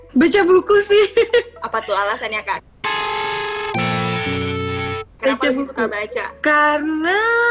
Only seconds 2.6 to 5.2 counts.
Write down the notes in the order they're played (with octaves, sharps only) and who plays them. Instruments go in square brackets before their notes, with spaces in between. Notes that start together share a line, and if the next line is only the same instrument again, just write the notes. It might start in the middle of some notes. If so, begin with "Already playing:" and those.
[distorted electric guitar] G#4 A4 [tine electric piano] A5 C6
[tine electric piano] A#2 F3 [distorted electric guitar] A4 G5
[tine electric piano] F#2 B2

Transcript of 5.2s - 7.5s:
Kenapa Baca lebih buku. suka baca? karena